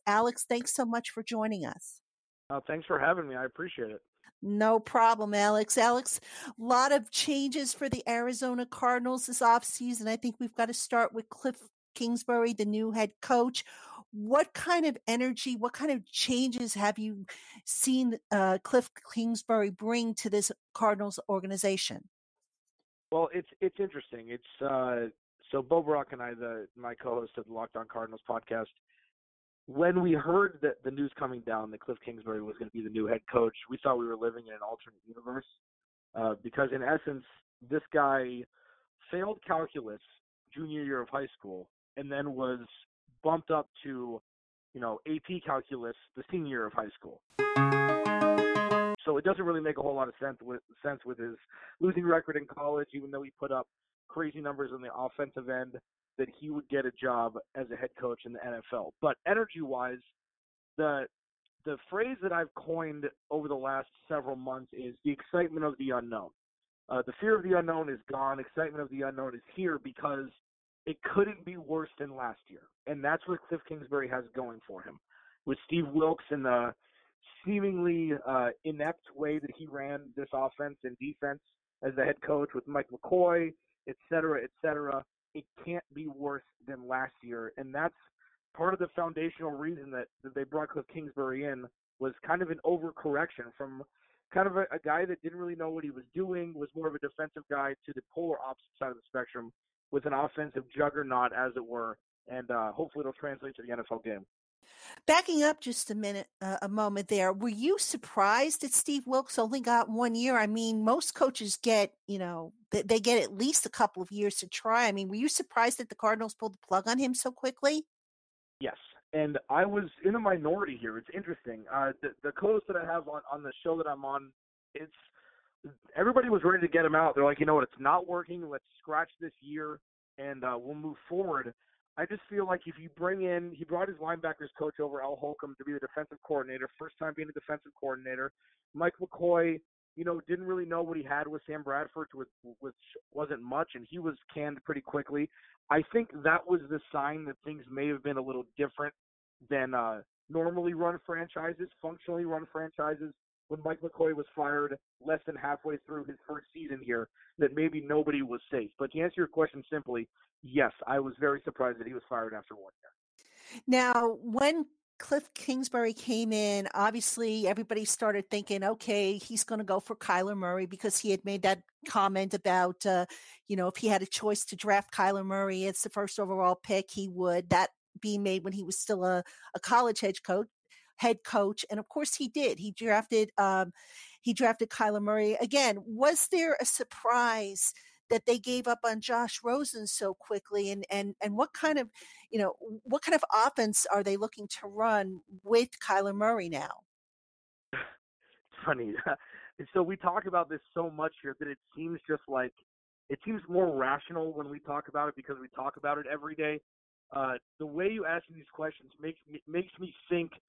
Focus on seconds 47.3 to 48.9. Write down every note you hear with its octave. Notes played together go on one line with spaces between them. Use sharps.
G#4
C#3
G#4
D#4
G#3
D#4
G#4
G#3
G#3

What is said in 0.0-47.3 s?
Alex, thanks so much for joining us. Uh, thanks for having me. I appreciate it. No problem, Alex. Alex, a lot of changes for the Arizona Cardinals this offseason. I think we've got to start with Cliff Kingsbury, the new head coach. What kind of energy, what kind of changes have you seen uh, Cliff Kingsbury bring to this Cardinals organization? Well, it's it's interesting. It's uh, so Bob Brock and I, the my co-host of the Locked On Cardinals podcast, when we heard that the news coming down that Cliff Kingsbury was going to be the new head coach, we thought we were living in an alternate universe uh, because in essence, this guy failed calculus junior year of high school and then was bumped up to you know AP calculus the senior year of high school.